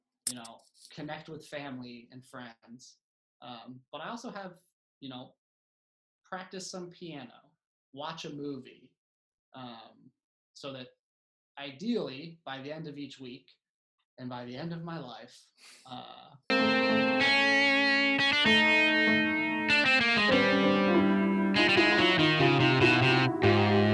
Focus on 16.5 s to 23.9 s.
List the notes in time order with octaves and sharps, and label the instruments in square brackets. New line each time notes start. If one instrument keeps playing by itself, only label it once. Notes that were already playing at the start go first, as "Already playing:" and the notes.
Already playing: [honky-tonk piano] G#3 A#3 [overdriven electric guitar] C4
[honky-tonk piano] A3
A3
[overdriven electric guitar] C#4
C#4
D4
[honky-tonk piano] A3 [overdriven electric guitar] D#4
[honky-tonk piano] A3
[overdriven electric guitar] D4
C4
A#3
G#3
[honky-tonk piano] C4
[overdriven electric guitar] G3 [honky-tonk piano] B3 C#4
[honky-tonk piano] C#4
C4 D4
F4
D4 E4
[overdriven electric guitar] G#3 [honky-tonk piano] D#4 F4
[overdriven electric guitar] G3
[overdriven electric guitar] G#3 [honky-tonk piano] E4 F#4
[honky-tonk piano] E4
[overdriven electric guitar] F#3 [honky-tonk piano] D#4 F4
[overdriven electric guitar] D#3 [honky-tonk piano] D#4 F4
[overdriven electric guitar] C#3 [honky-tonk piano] F4 G4
[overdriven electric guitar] C3 [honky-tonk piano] D#4 F4
[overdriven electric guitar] B2 [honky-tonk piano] E4 F#4
[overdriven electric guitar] C3
[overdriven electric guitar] G#2 [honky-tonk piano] F4 G4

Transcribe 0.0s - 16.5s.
you know, connect with family and friends. Um, but I also have, you know, practice some piano, watch a movie, um, so that ideally by the end of each week and by the end of my life, uh,